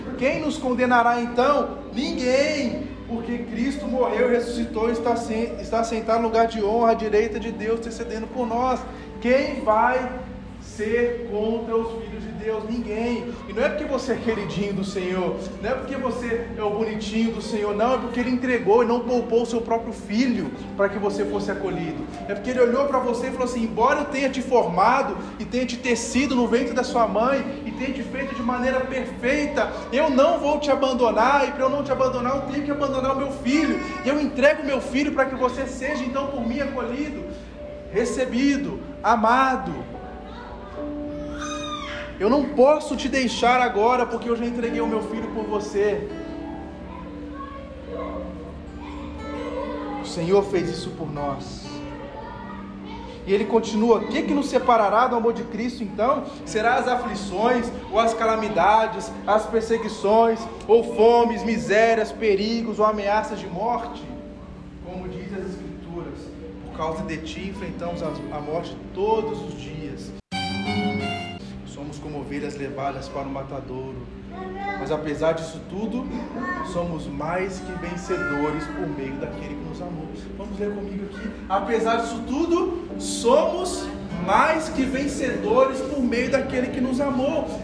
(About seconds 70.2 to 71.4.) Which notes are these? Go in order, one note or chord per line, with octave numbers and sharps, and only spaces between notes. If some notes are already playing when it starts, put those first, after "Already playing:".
F#2 G5
G2
G#2 F#5
F#2
F2 F5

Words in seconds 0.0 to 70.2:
Quem nos condenará então? Ninguém, porque Cristo morreu ressuscitou e está, está sentado no lugar de honra à direita de Deus, intercedendo por nós. Quem vai ser contra os Deus? Ninguém. E não é porque você é queridinho do Senhor, não é porque você é o bonitinho do Senhor, não, é porque Ele entregou e não poupou o seu próprio filho para que você fosse acolhido. É porque Ele olhou para você e falou assim: embora eu tenha te formado e tenha te tecido no ventre da sua mãe e tenha te feito de maneira perfeita, eu não vou te abandonar, e para eu não te abandonar, eu tenho que abandonar o meu filho. E eu entrego o meu filho para que você seja então por mim acolhido, recebido, amado. Eu não posso te deixar agora porque eu já entreguei o meu filho por você. O Senhor fez isso por nós. E ele continua: o que, que nos separará do amor de Cristo então? Será as aflições, ou as calamidades, as perseguições, ou fomes, misérias, perigos, ou ameaças de morte? Como diz as Escrituras, por causa de ti enfrentamos a morte todos os dias